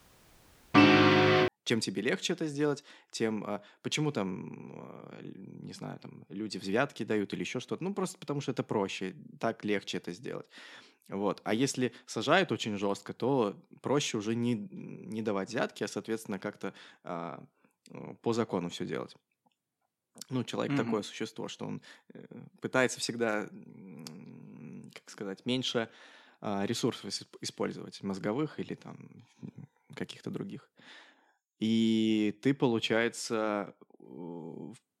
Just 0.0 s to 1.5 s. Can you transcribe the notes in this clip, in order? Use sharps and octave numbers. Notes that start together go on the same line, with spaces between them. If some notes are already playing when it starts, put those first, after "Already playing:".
G#2 C4 D4 F#4 D6 E7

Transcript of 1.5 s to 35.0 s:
Чем тебе легче это сделать, тем... Э, почему там, э, не знаю, там люди взятки дают или еще что-то? Ну, просто потому что это проще, так легче это сделать. Вот. А если сажают очень жестко, то проще уже не, не давать взятки, а, соответственно, как-то э, по закону все делать. Ну, человек mm-hmm. такое существо, что он э, пытается всегда, как сказать, меньше э, ресурсов использовать, мозговых или там каких-то других. И ты, получается, в